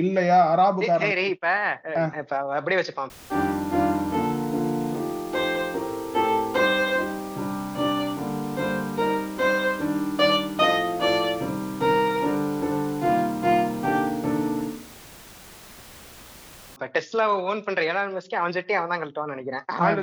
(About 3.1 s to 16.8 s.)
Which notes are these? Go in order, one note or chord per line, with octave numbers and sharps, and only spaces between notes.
F2 D#3 G3 D4 G4
F2 D#3 G3 D4 F4
D3 F3 A#3 A4
D3 F3 A#3
F3 A3 D#4 G4
F3 A3 D#4 G4 C5
A2 A3 C4 G4 A#4
A2 A3 C4 G4 A4 A#4
G3 C4 D#4 G4 C5
G3 C4 D#4 G4
C3 G3 D4 G4
C3 G3 D4 G4 D5
D3 G3 A#3
D3 G3 A#3 C5
G3 C4 D#4 A#4
G3 C4 D#4 C5
D#3 G3 D4
D#3 G3 D4 D5
A2 F3 C4 F4 A4 D#5
A2 F3 C4 F4 A4 D5
C3 D#3 G3 C4
C3 D#3 G3 C4 A#4
D3 G3 D4 A4 C5
D3 G3 D4 A4 C5
C3 D#3 G3 A#3 F4
C3 D#3 G3 A#3 F4
C3 D#3 A#3 D4 G4 A4
C3 D#3 A#3 D4 A4